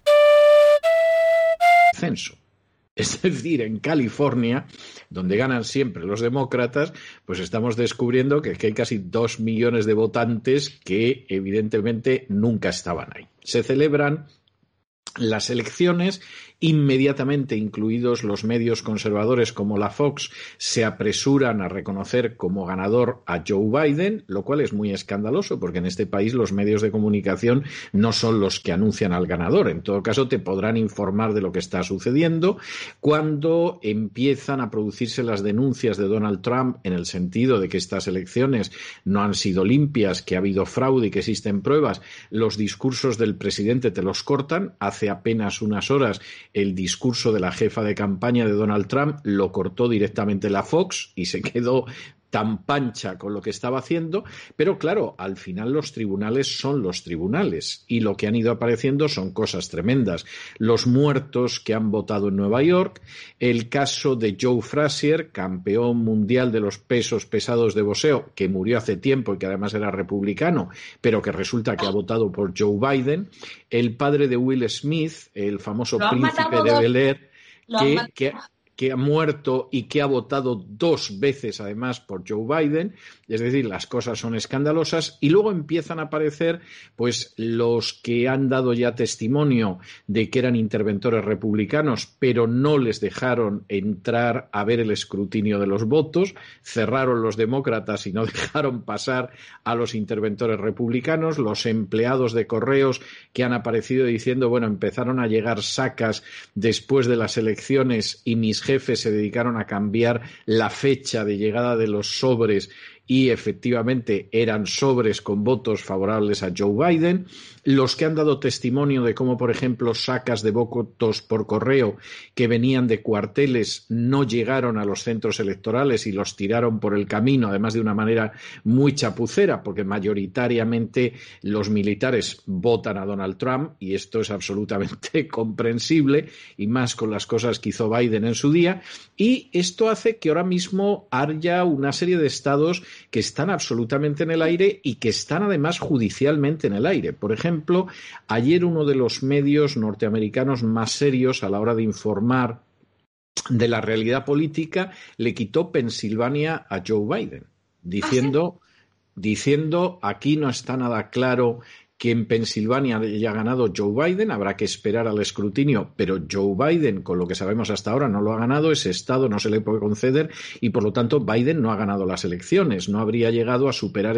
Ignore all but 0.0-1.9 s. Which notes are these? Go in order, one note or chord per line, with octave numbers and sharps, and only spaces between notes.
D5
E5
F5